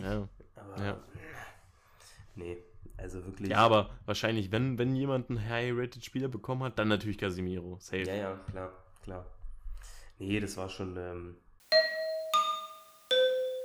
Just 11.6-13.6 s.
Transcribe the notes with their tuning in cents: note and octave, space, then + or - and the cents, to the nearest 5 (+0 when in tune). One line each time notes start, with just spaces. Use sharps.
D#5 +45
D#6 -45
C5 -30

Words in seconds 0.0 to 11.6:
Ja. Aber Ja. nee, also wirklich. ja, aber wahrscheinlich, wenn, wenn jemand einen high-rated Spieler bekommen hat, dann natürlich Casemiro. Safe. Ja, ja, klar, klar. Nee, das war schon ähm,